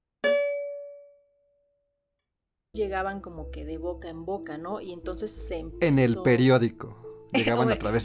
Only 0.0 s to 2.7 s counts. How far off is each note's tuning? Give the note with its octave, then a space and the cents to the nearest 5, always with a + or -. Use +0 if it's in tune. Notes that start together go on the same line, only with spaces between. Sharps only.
D5 -45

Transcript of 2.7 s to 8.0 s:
llegaban como que de boca en boca, ¿no? Y entonces se empezó... En el periódico. Llegaban a través